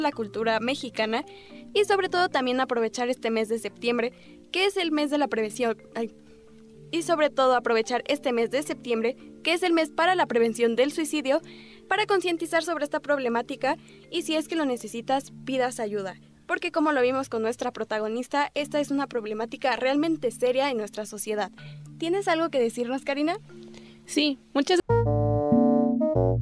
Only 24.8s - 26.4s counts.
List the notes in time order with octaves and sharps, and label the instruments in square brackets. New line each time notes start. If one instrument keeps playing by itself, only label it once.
[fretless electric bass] A1 [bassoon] A#4
[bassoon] D3
[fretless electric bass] A#3 C4
[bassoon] D#4
[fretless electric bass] A#1 [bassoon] F#2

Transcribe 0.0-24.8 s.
la cultura mexicana y sobre todo también aprovechar este mes de septiembre, que es el mes de la prevención... y sobre todo aprovechar este mes de septiembre, que es el mes para la prevención del suicidio, para concientizar sobre esta problemática y si es que lo necesitas, pidas ayuda porque como lo vimos con nuestra protagonista, esta es una problemática realmente seria en nuestra sociedad. ¿Tienes algo que decirnos, Karina? Sí, muchas